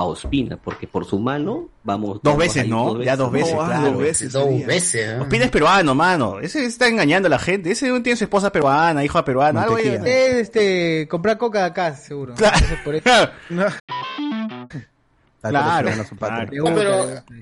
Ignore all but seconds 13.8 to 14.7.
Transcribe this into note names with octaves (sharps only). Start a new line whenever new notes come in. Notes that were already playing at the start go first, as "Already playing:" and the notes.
C3 B5
C#5 C6
D4
A3
B2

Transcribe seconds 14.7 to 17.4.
Claro. Oh, pero,